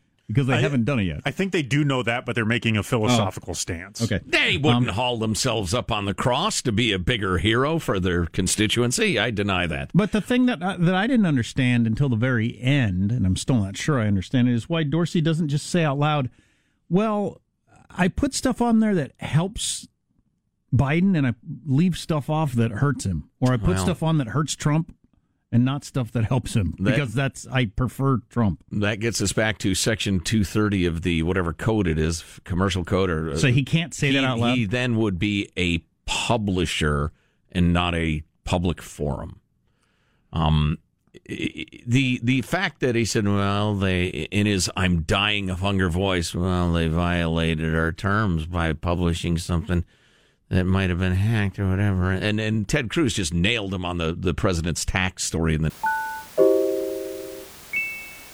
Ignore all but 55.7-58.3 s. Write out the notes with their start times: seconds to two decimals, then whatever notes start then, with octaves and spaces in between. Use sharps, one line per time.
55.83 A5 F#6
56.38 E4 F#4 G4 C5 D#5
57.73 C#7 E7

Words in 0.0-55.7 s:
because they I- haven't done it yet. I think they do know that, but they're making a philosophical stance. Okay. They wouldn't um, haul themselves up on the cross to be a bigger hero for their constituency. I deny that. But the thing that I, that I didn't understand until the very end, and I'm still not sure I understand it, is why Dorsey doesn't just say out loud, "Well, I put stuff on there that helps Biden, and I leave stuff off that hurts him, or I put Well- stuff on that hurts Trump, and not stuff that helps him That- because that's I prefer Trump." That gets us back to Section 230 of the whatever code it is, commercial code. Or So he can't say that he- out loud? He then would be a publisher and not a public forum. Um, the the fact that he said, well, they in his "I'm dying of hunger" voice, well, they violated our terms by publishing something that might have been hacked or whatever. And and Ted Cruz just nailed him on the the president's tax story in the